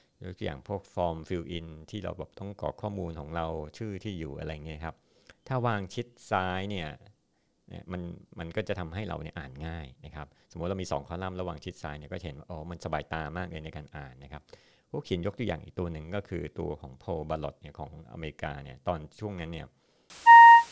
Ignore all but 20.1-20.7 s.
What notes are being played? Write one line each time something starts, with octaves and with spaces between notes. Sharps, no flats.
A#5